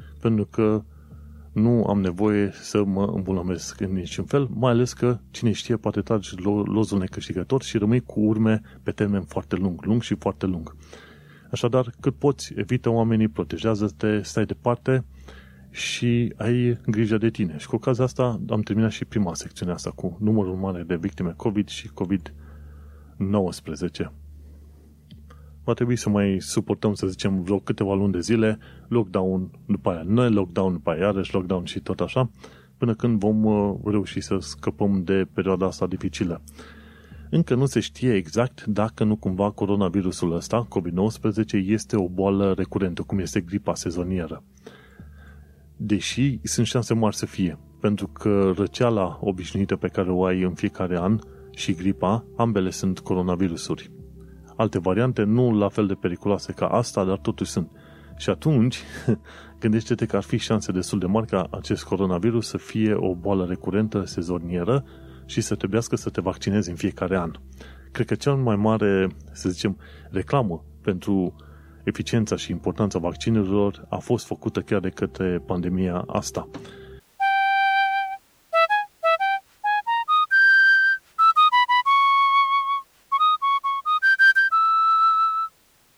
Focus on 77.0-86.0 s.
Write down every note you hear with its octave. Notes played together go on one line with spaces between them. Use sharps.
G5
E5
G#5
E5
G5
G#5
A#5
D#6
G6
E6
D#6
B5
B5
C#6
C#6
D#6
C#6
C#6
D#6
G6
G6
G6
E6